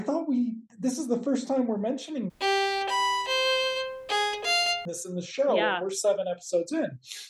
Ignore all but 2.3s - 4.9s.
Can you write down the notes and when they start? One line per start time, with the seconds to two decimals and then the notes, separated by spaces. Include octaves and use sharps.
2.40 G4
2.89 B5
3.28 C5
4.09 G#4
4.44 F5